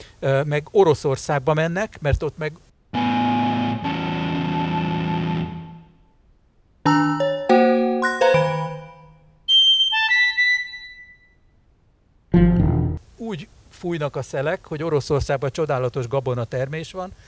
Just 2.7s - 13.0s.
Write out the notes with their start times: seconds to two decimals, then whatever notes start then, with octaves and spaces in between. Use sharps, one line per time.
2.94 A2 B3 G#5
3.83 E2 C#4 A5
6.85 D#3 D4 A5 A#5 E6
7.20 C#5
7.49 A#3 F#4 C5 F#5 G5
8.02 C6 F#6 A#6
8.21 B4 C5 F5 A#5
8.34 D#3 B5 D7
9.48 G7
9.92 A5
10.10 B6
10.37 B6
12.34 G#1 F3
12.59 E1 D#3